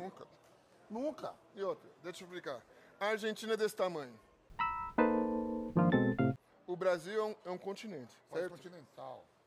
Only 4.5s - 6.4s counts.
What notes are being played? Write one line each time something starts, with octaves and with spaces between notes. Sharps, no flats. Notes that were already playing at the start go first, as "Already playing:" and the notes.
A#5 B5 E6
A#3 D#4 A4 B4 C5 A5
G#2 D#3 F3 A#3 D4 F4
B2 G#3 C4 A4 A6
A2 C3 F5